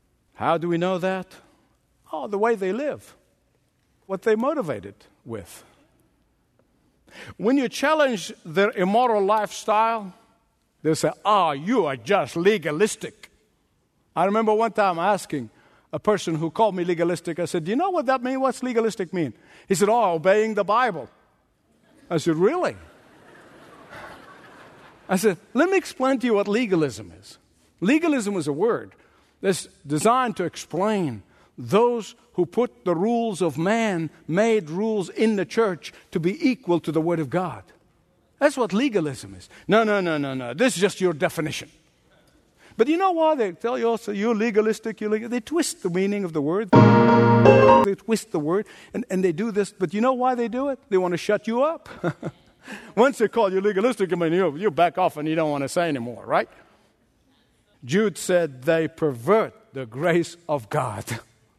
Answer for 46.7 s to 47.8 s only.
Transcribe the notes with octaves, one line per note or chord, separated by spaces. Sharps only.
A#2 G#3 A#4
A#4
G#4 C5
C6
A#5